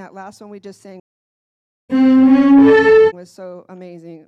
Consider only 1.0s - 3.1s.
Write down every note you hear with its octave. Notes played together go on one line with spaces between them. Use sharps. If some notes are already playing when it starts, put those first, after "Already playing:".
C4
C#4
A4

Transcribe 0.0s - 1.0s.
that last one we just sang